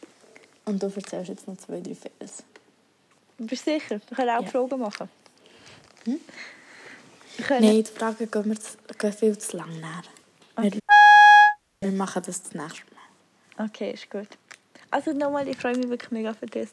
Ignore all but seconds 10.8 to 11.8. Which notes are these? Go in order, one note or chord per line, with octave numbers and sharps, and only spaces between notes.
G#5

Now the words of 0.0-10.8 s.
Und du erzählst jetzt noch zwei, drei Fails. Bist du sicher? Wir können auch Ja. Fragen machen. Wir können... Nein, die Fragen gehen, wir zu, gehen viel zu lang näher. Wir, Okay.